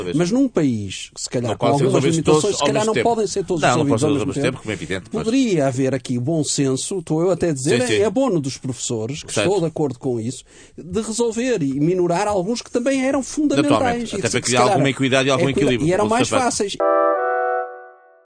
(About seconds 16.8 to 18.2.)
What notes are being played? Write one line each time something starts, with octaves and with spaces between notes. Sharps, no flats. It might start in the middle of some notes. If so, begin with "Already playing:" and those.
Already playing: E4 G4 B4 D5
F#4 B4 E5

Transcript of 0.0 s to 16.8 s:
Mas num país, se calhar, com algumas limitações se calhar não tempo. podem ser todos não, resolvidos ao mesmo tempo. tempo como é evidente, Poderia haver aqui bom senso, estou eu até a dizer, sim, sim. é abono dos professores, que certo. estou de acordo com isso, de resolver e minorar alguns que também eram fundamentais. Até para criar alguma equidade e algum é, equilíbrio. E eram mais fáceis.